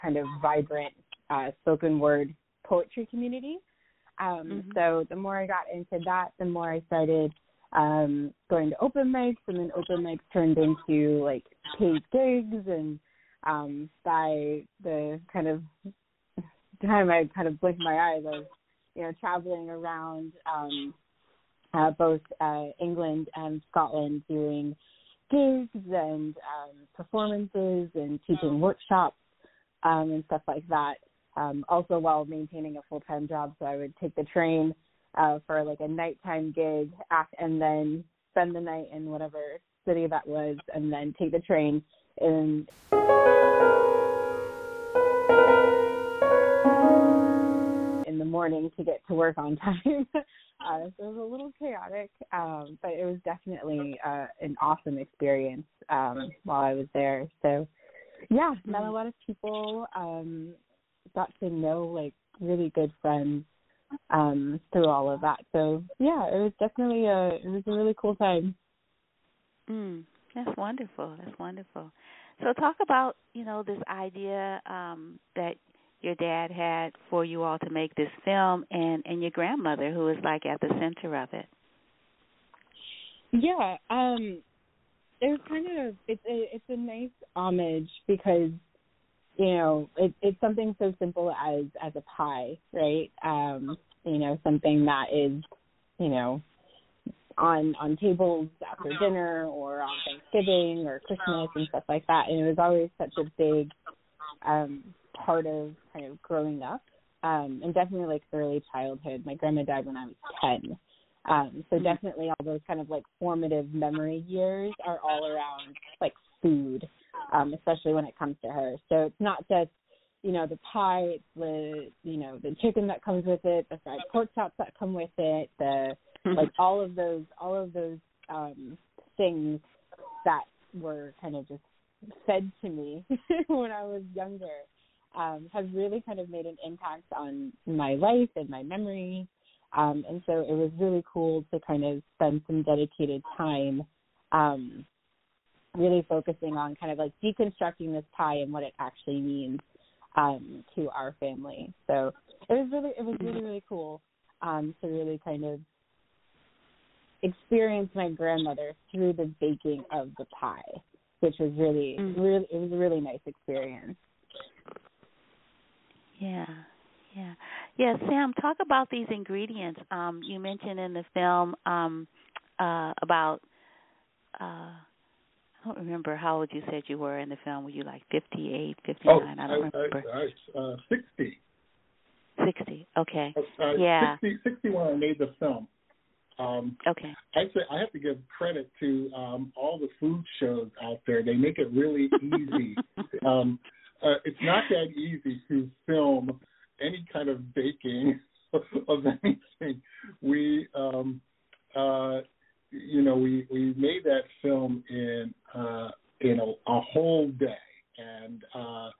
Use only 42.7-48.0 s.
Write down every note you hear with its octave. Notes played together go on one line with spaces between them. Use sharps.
G#4
C#5
B4
B4
A#4
B4
A#4
B4
A#4
C#5
B4
C#4
D#4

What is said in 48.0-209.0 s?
in the morning to get to work on time. Uh, so it was a little chaotic, um, but it was definitely uh, an awesome experience um, while I was there. So yeah, met a lot of people. Um, got to know like really good friends um, through all of that. So yeah, it was definitely a it was a really cool time. Mm, that's wonderful. That's wonderful. So talk about, you know, this idea um, that your dad had for you all to make this film and, and your grandmother who is like at the center of it. Yeah, um, it was kind of it's a it's a nice homage because you know it, it's something so simple as as a pie, right? Um, you know something that is you know on on tables after dinner or on Thanksgiving or Christmas and stuff like that. And it was always such a big um, part of kind of growing up, um, and definitely like early childhood. My grandma died when I was ten. Um, so Mhm. definitely all those kind of like formative memory years are all around like food, um, especially when it comes to her. So it's not just, you know, the pie, it's the, you know, the chicken that comes with it, the fried pork chops that come with it, the, like all of those, all of those, um, things that were kind of just fed to me when I was younger, um, have really kind of made an impact on my life and my memory um, and so it was really cool to kind of spend some dedicated time um, really focusing on kind of like deconstructing this pie and what it actually means um, to our family. So it was really it was really really cool um, to really kind of experience my grandmother through the baking of the pie, which was really mm-hmm. really it was a really nice experience. Yeah. Yeah. Yeah, Sam, talk about these ingredients. Um, you mentioned in the film um, uh, about uh, I don't remember how old you said you were in the film. Were you like 58, 59? Oh, I don't remember. I, I, uh, 60. 60. Okay. Uh, yeah. 60, 60 when I made the film. Um, okay. I say I have to give credit to um, all the food shows out there. They make it really easy. um, uh, it's not that easy to film any kind of baking of anything. We um, uh, you know, we we made that film in uh, in a, a whole day, and uh,